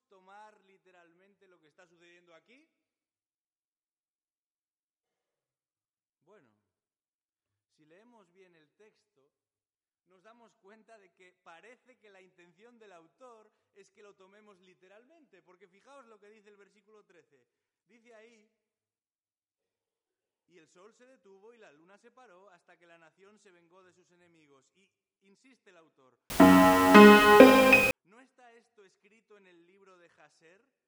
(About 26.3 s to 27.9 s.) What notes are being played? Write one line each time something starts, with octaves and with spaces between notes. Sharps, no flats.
F#2
G#3
C4
D#7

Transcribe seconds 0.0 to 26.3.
tomar literalmente lo que está sucediendo aquí? Bueno, si leemos bien el texto, nos damos cuenta de que parece que la intención del autor es que lo tomemos literalmente, porque fijaos lo que dice el versículo 13. Dice ahí, y el sol se detuvo y la luna se paró hasta que la nación se vengó de sus enemigos. Y insiste el autor,